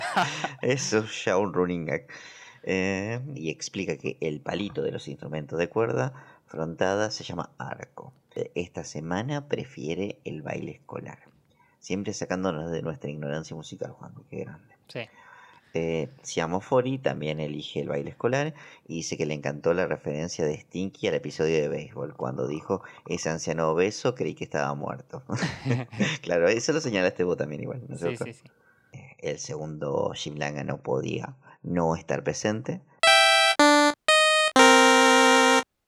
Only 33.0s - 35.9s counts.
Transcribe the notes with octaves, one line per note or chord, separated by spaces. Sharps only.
E5 G5
D4
D#5
C4 A#4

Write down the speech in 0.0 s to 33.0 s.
Eso es ya un running gag. Eh, y explica que el palito de los instrumentos de cuerda frontada se llama arco. Esta semana prefiere el baile escolar. Siempre sacándonos de nuestra ignorancia musical, Juan, qué grande. Sí. Eh, Siamo Fori también elige el baile escolar y dice que le encantó la referencia de Stinky al episodio de béisbol. Cuando dijo ese anciano obeso, creí que estaba muerto. claro, eso lo señalaste vos también igual. ¿no es Sí, cierto? sí, sí. El segundo Jim Langa no podía no estar presente.